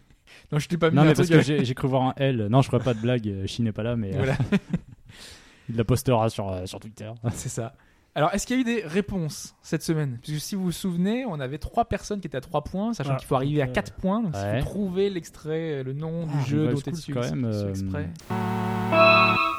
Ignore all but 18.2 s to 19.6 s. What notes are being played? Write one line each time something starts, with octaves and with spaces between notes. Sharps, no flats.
A2 F#3
E4 C#6 D#6 E6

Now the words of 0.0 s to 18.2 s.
Non, je t'ai pas mis Non, mais parce que j'ai cru voir un L. Non, je ferai pas de blague. euh, Chi n'est pas là, mais euh, Voilà, il la postera sur, euh, sur Twitter. c'est ça. Alors, est-ce qu'il y a eu des réponses cette semaine? Parce que si vous vous souvenez, on avait trois personnes qui étaient à trois points, sachant Ah, qu'il faut arriver à euh, quatre points. Donc, ouais. faut trouver l'extrait, le nom Ah, du jeu Schools, dessus, quand même, euh, exprès.